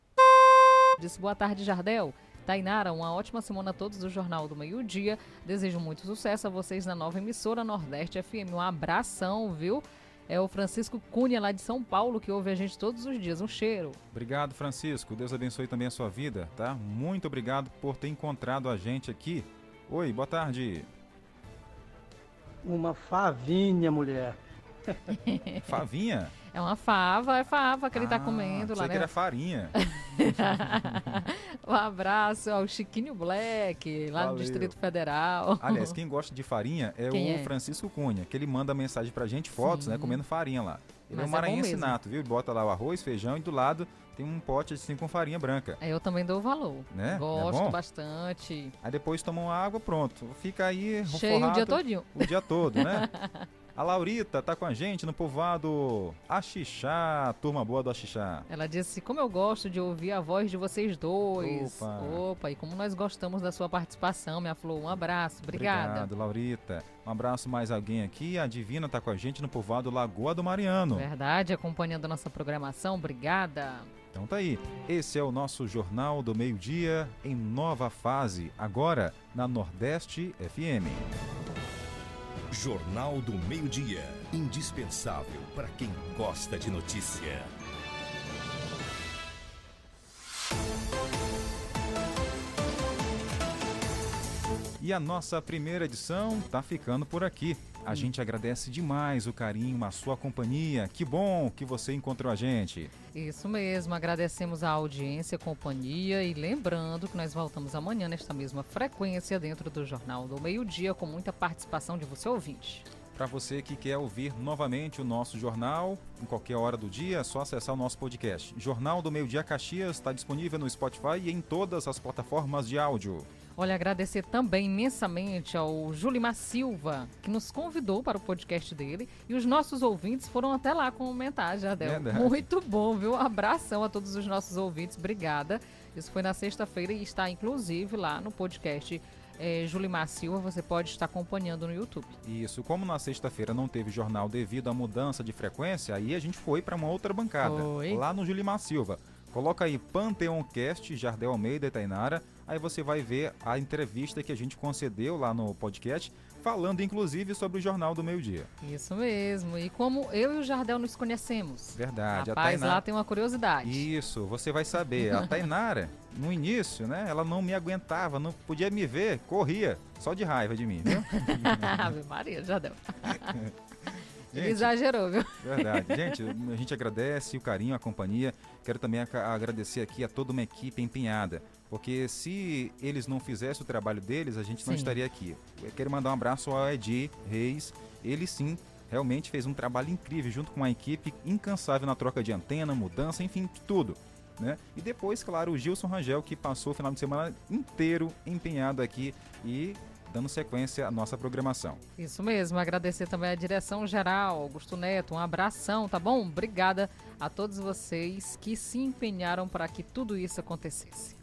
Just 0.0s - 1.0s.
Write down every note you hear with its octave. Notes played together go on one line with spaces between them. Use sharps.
C5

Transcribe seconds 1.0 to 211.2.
Disse boa tarde, Jardel. Tainara, uma ótima semana a todos do Jornal do Meio Dia. Desejo muito sucesso a vocês na nova emissora Nordeste FM. Um abração, viu? É o Francisco Cunha, lá de São Paulo, que ouve a gente todos os dias. Um cheiro. Obrigado, Francisco. Deus abençoe também a sua vida, tá? Muito obrigado por ter encontrado a gente aqui. Oi, boa tarde. Uma favinha, mulher. Favinha? É uma fava, é fava que ele tá ah, comendo lá, né? que era farinha. Um abraço ao Chiquinho Black, lá Valeu. no Distrito Federal. Aliás, quem gosta de farinha é Quem o é? Francisco Cunha, que ele manda mensagem pra gente, fotos, Sim. né, comendo farinha lá. Ele Mas é é um maranhense mesmo. nato, viu? Ele bota lá o arroz, feijão e do lado tem um pote assim com farinha branca. Eu também dou valor. Né? É Gosto bom? bastante. Aí depois toma uma água, pronto. Fica aí Cheio o dia todinho. O dia todo, né? A Laurita tá com a gente no povoado Axixá, turma boa do Axixá. Ela disse: Como eu gosto de ouvir a voz de vocês dois. Opa. Opa, e como nós gostamos da sua participação, minha flor. Um abraço. Obrigada. Obrigado, Laurita. Um abraço mais alguém aqui. A Divina tá com a gente no povoado Lagoa do Mariano. Verdade, acompanhando a nossa programação. Obrigada. Então tá aí. Esse é o nosso Jornal do Meio-Dia em nova fase, agora na Nordeste FM. Jornal do Meio-Dia. Indispensável para quem gosta de notícia. E a nossa primeira edição tá ficando por aqui. A gente agradece demais o carinho, a sua companhia. Que bom que você encontrou a gente. Isso mesmo, agradecemos a audiência, a companhia e lembrando que nós voltamos amanhã nesta mesma frequência dentro do Jornal do Meio-Dia com muita participação de você ouvinte. Para você que quer ouvir novamente o nosso jornal, em qualquer hora do dia, é só acessar o nosso podcast. Jornal do Meio Dia Caxias está disponível no Spotify e em todas as plataformas de áudio. Olha, agradecer também imensamente ao Julimar Silva, que nos convidou para o podcast dele. E os nossos ouvintes foram até lá comentar, Jardel. Verdade. Muito bom, viu? Um abração a todos os nossos ouvintes. Obrigada. Isso foi na sexta-feira e está, inclusive, lá no podcast eh, Julimar Silva. Você pode estar acompanhando no YouTube. Isso, como na sexta-feira não teve jornal devido à mudança de frequência, aí a gente foi para uma outra bancada, Foi. lá no Julimar Silva. Coloca aí Panteoncast, Jardel Almeida e Tainara, aí você vai ver a entrevista que a gente concedeu lá no podcast, falando inclusive sobre o Jornal do Meio Dia. Isso mesmo. E como eu e o Jardel nos conhecemos. Verdade. Rapaz, a Tainara... lá tem uma curiosidade. Isso, você vai saber. A Tainara, no início, né, ela não me aguentava, não podia me ver, corria, só de raiva de mim, viu? Ave Maria, Jardel. Gente, exagerou, viu? Verdade. Gente, a gente agradece o carinho, a companhia. Quero também agradecer aqui a toda uma equipe empenhada. Porque se eles não fizessem o trabalho deles, a gente não Sim. estaria aqui. Eu quero mandar um abraço ao Edi Reis. Ele sim realmente fez um trabalho incrível junto com uma equipe incansável na troca de antena, mudança, enfim, tudo. Né? E depois, claro, o Gilson Rangel, que passou o final de semana inteiro empenhado aqui e dando sequência à nossa programação. Isso mesmo, agradecer também a direção geral, Augusto Neto, um abração, tá bom? Obrigada a todos vocês que se empenharam para que tudo isso acontecesse.